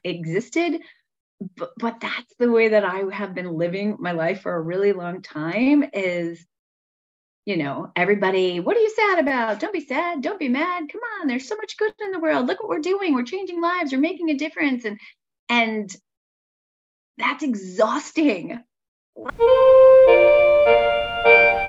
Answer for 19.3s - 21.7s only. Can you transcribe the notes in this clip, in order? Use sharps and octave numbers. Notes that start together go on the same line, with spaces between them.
A#4
C5
F4 A#4 D5
A#4 D5 F5
A#4 D5 G5